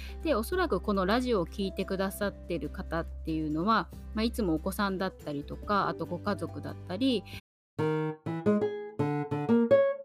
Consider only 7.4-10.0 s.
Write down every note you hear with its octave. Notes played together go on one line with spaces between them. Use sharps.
D#3
E3
G#3
G#4
D3
D3
A#3
C#5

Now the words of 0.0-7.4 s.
でおそらくこのラジオを聴いてくださってる方っていうのは、まあ、いつもお子さんだったりとかあとご家族だったり